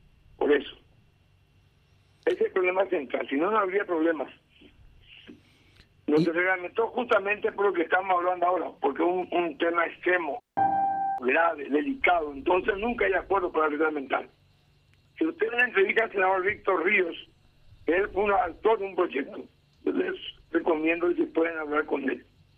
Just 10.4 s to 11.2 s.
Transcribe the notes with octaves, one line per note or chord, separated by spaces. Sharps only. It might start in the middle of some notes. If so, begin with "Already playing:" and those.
G5